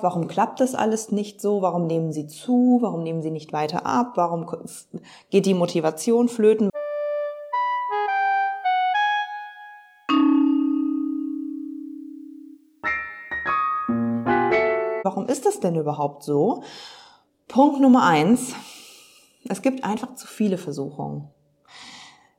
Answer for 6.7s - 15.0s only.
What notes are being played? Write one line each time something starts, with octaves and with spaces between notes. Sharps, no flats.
D5
B5
G#4
G5
F#5
G#5
C#4 D#4
E6 A6 A#6 C7 D7
A#6
C#6 D#6 G#6
A#2
B2 F4 G4 G#5 F#6 B6
F#4 A4 E5 B6 C#7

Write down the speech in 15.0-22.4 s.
Warum ist das denn überhaupt so? Punkt Nummer eins. Es gibt einfach zu viele Versuchungen.